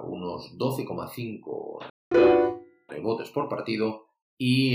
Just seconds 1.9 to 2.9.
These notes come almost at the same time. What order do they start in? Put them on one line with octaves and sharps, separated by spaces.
F4 B4 D4 F#4 F#5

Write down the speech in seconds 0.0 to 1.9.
unos 12,5